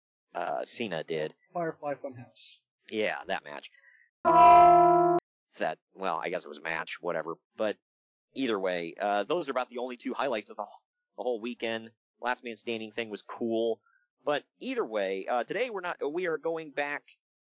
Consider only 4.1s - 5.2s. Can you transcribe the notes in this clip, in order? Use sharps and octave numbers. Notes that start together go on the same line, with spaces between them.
E3 E4 F4